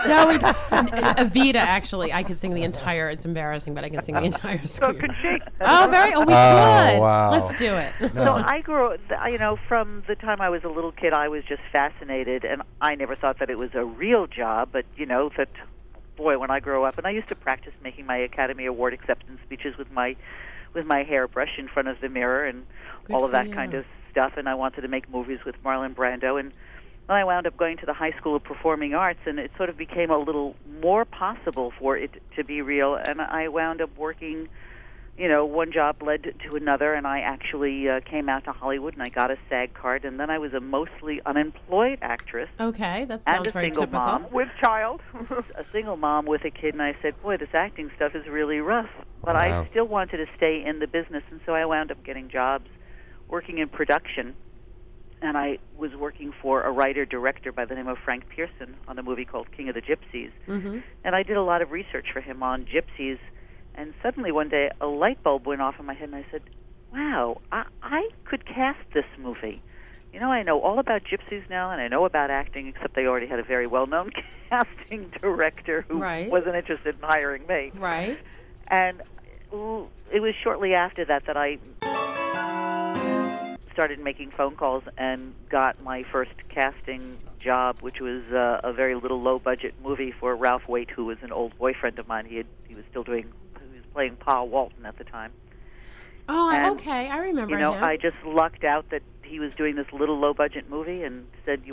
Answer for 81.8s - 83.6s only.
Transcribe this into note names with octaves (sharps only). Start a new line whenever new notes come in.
C#4 A4
D5 E5 C#6
E4 C#5
F#3 E4 F5 A5 F#6
G#3 C4 F4 C5 D#5
F5